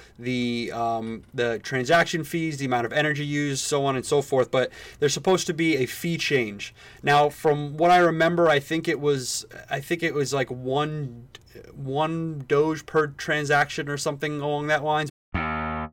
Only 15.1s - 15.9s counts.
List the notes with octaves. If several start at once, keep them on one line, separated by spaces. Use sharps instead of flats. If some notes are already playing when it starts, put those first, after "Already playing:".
D#2